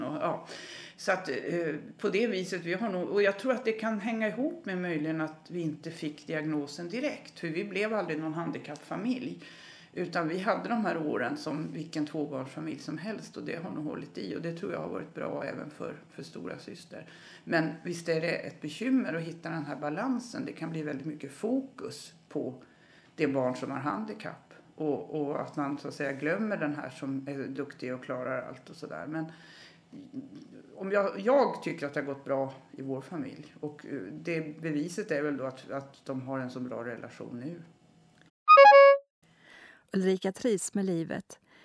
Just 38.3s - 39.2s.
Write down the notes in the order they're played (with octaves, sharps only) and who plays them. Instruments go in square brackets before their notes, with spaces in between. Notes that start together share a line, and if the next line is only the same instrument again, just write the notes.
[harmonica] D#6
C#5
G#5
C#5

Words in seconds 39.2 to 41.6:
Ulrika trivs med livet.